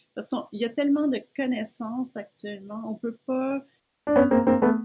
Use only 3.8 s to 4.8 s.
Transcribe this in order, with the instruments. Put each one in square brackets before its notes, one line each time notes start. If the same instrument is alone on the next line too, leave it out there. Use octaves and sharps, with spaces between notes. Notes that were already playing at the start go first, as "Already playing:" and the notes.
[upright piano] D4
B3 C#4
A#3 C4
A#3 C4
A3 B3